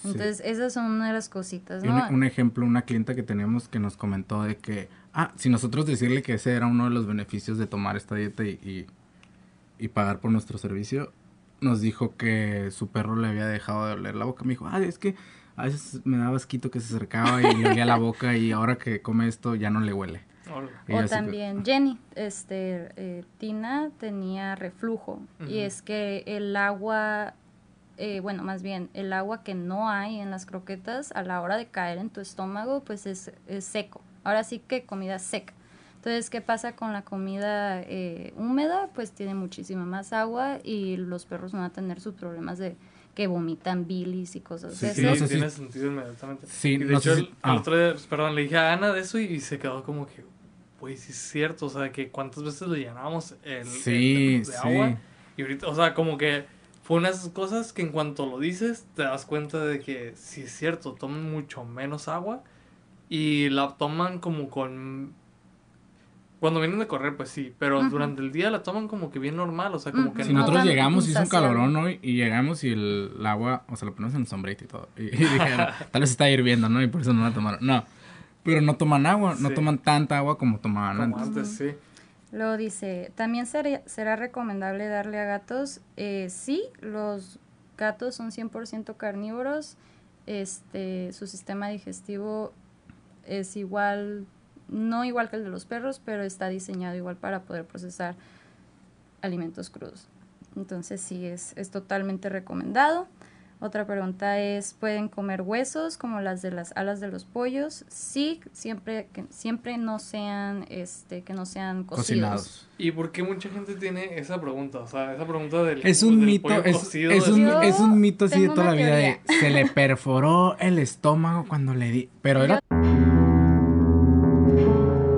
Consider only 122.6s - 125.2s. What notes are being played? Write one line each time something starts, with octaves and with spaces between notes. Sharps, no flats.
E2
C3
E3
C3
E2
E2
C3
E2
C#3
A3
C#3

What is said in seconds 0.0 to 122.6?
Entonces, esas son una de las cositas, ¿no? Un, un, ejemplo, una clienta que teníamos que nos comentó de que, ah, si nosotros decirle que ese era uno de los beneficios de tomar esta dieta y, y, pagar por nuestro servicio, nos dijo que su perro le había dejado de oler la boca. Me dijo, ah, es que a veces me daba asquito que se acercaba y le olía la boca y ahora que come esto ya no le huele. O también Jenny, este, eh, Tina tenía reflujo y es que el agua, eh, bueno, más bien el agua que no hay en las croquetas a la hora de caer en tu estómago, pues es, seco. Ahora sí que comida seca. Entonces, ¿qué pasa con la comida eh, húmeda? Pues tiene muchísima más agua y los perros van a tener sus problemas de que vomitan bilis y cosas sí, Sí, no tiene sentido inmediatamente. Sí, de hecho, el, ah. otro día, perdón, le dije a Ana de eso y, se quedó como que, güey, sí es cierto, o sea, que cuántas veces le llenábamos el, de agua. Y ahorita, o sea, como que fue una de esas cosas que en cuanto lo dices, te das cuenta de que sí es cierto, toman mucho menos agua y la toman como con cuando vienen de correr, pues sí, pero durante el día la toman como que bien normal, o sea, como que... Si nosotros llegamos, hizo un calorón hoy, y llegamos y el, agua, o sea, lo ponemos en el sombrito y todo, y, dijeron, tal vez está hirviendo, ¿no? Y por eso no la tomaron. No, pero no toman agua, no toman tanta agua como tomaban antes. sí. Luego dice, también será recomendable darle a gatos, eh, sí, los gatos son 100% carnívoros, este, su sistema digestivo es igual no igual que el de los perros, pero está diseñado igual para poder procesar alimentos crudos. Entonces sí, es, es totalmente recomendado. Otra pregunta es, ¿pueden comer huesos como las de las alas de los pollos? Sí, siempre que siempre no sean este que no sean cocidos. ¿Y por qué mucha gente tiene esa pregunta? O sea, esa pregunta del Es un mito, es, es, un, es, un, mito así de toda la vida de se le perforó el estómago cuando le di, pero era